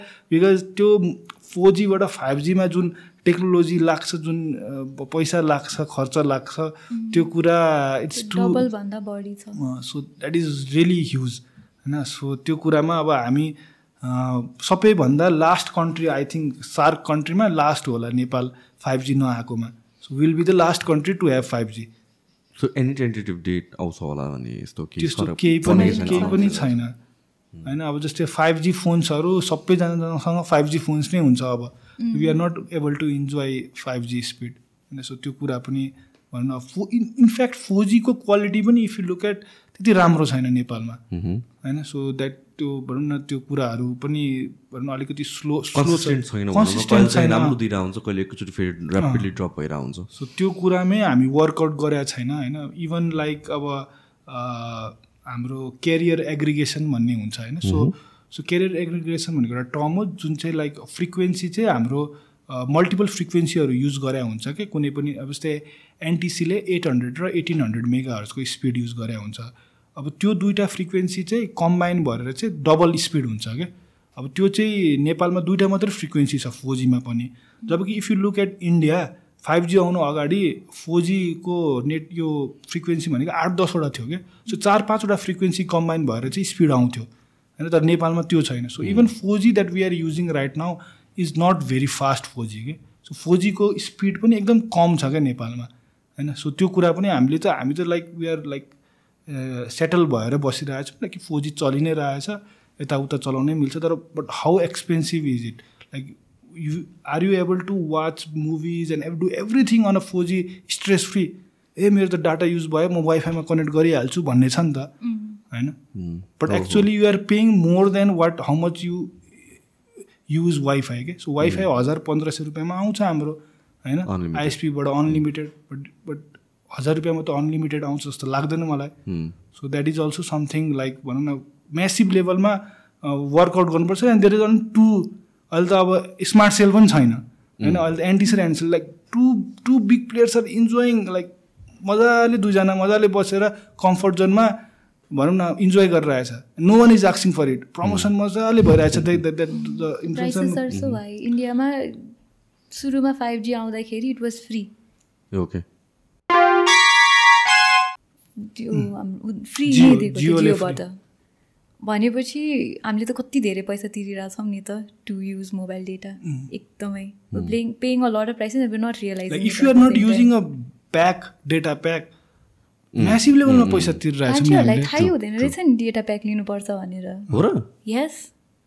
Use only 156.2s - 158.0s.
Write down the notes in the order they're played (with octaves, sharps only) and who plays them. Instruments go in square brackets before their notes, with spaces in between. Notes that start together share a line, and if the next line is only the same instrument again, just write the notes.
[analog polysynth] F4 G4
A#5 C#6 D6 G#6 B6
F#5 G#5 C6 E7